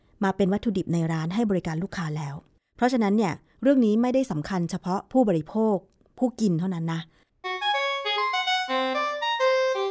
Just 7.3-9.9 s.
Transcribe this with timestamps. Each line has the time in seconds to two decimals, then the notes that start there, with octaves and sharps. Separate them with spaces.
7.44 F#4
7.62 G#5
7.74 C#5
8.06 G#4
8.18 C6
8.33 F#5
8.47 F#5
8.69 C4
8.95 D5
9.22 A#5
9.40 C5
9.75 G4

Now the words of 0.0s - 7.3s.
มาเป็นวัตถุดิบในร้านให้บริการลูกค้าแล้วเพราะฉะนั้นเนี่ยเรื่องนี้ไม่ได้สำคัญเฉพาะผู้บริโภคผู้กินเท่านั้นนะ